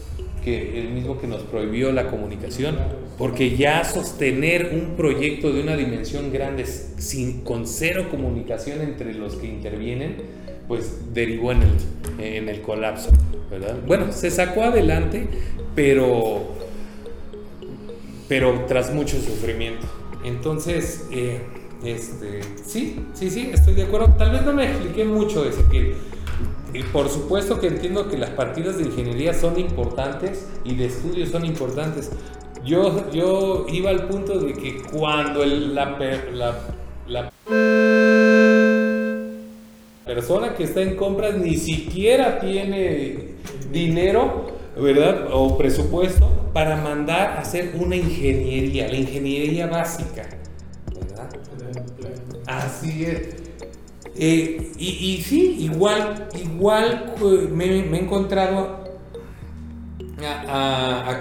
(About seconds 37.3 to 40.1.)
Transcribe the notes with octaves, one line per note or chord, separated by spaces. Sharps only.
A3 C5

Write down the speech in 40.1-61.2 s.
persona que está en compras ni siquiera tiene dinero, ¿verdad? O presupuesto para mandar a hacer una ingeniería, la ingeniería básica, ¿verdad? Así es. Eh, y, y, sí, igual, igual me, me he encontrado a,